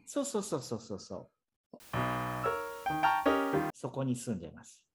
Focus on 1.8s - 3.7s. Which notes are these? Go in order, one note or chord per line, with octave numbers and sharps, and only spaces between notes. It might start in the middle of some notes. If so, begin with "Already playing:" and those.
B1 B2
A#4 C#5 E6
D#3 G5
G5 A5 A#5 C#6 F6
C#4 G4 A#4 D#5
D#3 G3 F4